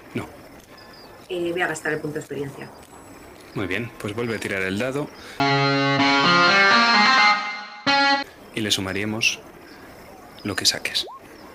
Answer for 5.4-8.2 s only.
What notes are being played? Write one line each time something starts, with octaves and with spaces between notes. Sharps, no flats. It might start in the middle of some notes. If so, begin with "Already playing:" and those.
Already playing: C#3
C#3
F3
G3
A#3
G#3
C4
G#3
C#4